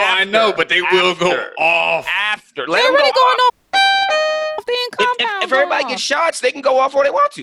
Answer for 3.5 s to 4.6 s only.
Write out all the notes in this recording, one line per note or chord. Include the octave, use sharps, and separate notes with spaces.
G5
D#5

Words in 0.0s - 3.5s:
I know, but they will go off. after. Let They're 'em already go going off.